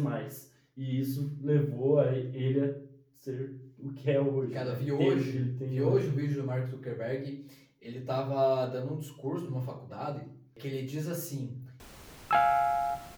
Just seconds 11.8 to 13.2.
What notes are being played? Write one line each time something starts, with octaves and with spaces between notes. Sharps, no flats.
F5 G#5 E6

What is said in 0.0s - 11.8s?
mais. E isso levou a ele a ser o que é hoje. Cara, vi hoje, tem, vi hoje o vídeo do Mark Zuckerberg, ele estava dando um discurso numa faculdade que ele diz assim,